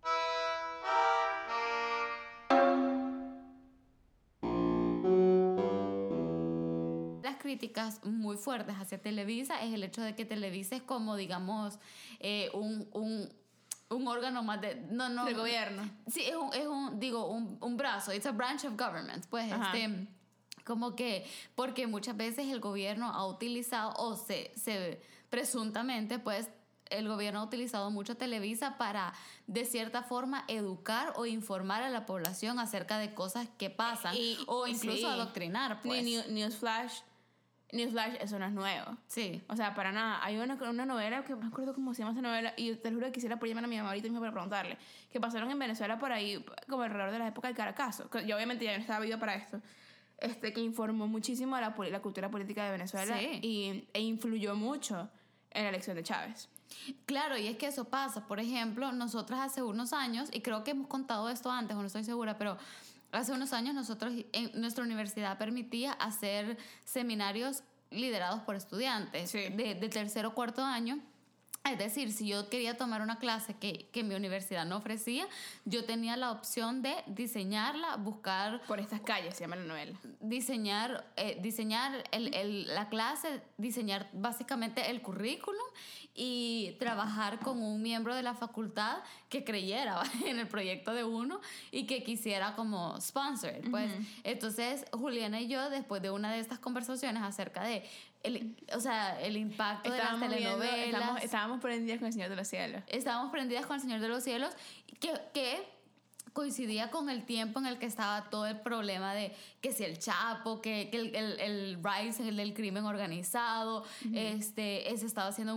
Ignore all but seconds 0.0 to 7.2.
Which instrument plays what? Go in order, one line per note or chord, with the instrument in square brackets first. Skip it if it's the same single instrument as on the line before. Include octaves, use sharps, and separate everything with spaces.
[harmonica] E4 B4
E4 G4 A#4
A#3 D4
[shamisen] C4 F4 C#5
[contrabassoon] A#1
F#3
G2
E2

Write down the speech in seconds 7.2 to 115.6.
las críticas muy fuertes hacia Televisa es el hecho de que Televisa es como, digamos, eh, un, un un órgano más de no no Del gobierno. sí es un, es un digo un, un brazo it's a branch of government pues Ajá. este como que porque muchas veces el gobierno ha utilizado o se, se presuntamente pues el gobierno ha utilizado mucho Televisa para de cierta forma educar o informar a la población acerca de cosas que pasan Y- o incluso sí. adoctrinar pues Ni- Newsflash, Newsflash, eso no es nuevo. sí O sea, para nada. Hay una, una novela que no me acuerdo cómo se llama esa novela y te juro que quisiera por llamar a mi mamá ahorita mismo para preguntarle. Que pasaron en Venezuela por ahí, como alrededor de la época del Caracazo. Que Yo obviamente ya no estaba viva para esto. Este, que informó muchísimo a la, cultura política de Venezuela Sí. y, e influyó mucho en la elección de Chávez. Claro, y es que eso pasa. Por ejemplo, nosotras hace unos años, y creo que hemos contado esto antes, o no estoy segura, pero hace unos años nosotros en nuestra universidad permitía hacer seminarios liderados por estudiantes Sí. de, de tercero o cuarto año. Es decir, si yo quería tomar una clase que, que mi universidad no ofrecía, yo tenía la opción de diseñarla, buscar Por estas calles se llama la novela. diseñar, eh, diseñar el, el- la clase, diseñar básicamente el currículum y trabajar con un miembro de la facultad que creyera en el proyecto de uno y que quisiera como sponsor. Pues entonces Juliana y yo, después de una de estas conversaciones acerca de el, o sea, el impacto de las viendo- telenovelas, estábamos, estábamos prendidas con el Señor de los Cielos. estábamos prendidas con el Señor de los Cielos, que, que coincidía con el tiempo en el que estaba todo el problema de que si el Chapo, que, que el, el, el rise del crimen organizado, este, eh, se estaba haciendo